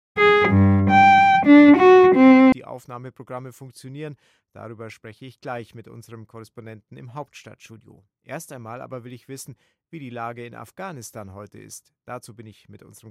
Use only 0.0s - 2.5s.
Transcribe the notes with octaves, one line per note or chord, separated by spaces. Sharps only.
G#4
G2
G5
D4
F#4
C4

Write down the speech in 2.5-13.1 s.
die Aufnahmeprogramme funktionieren, darüber spreche ich gleich mit unserem Korrespondenten im Hauptstadtstudio. Erst einmal aber will ich wissen, wie die Lage in Afghanistan heute ist. Dazu bin ich mit unserem